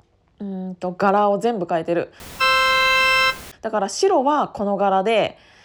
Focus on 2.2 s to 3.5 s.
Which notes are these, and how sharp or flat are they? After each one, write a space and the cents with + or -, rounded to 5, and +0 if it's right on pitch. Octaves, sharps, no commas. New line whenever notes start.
C5 +0 E6 +10